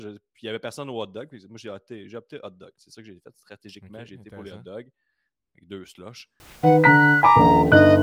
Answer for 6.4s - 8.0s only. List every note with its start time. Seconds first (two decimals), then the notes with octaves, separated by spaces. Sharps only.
6.63 D#3 B4 F#5
6.84 D3 A#5 F#6 B6
7.23 G#5 A#5 B5 D6
7.35 D#1 A#1
7.72 G1 D#4 D#5 F#6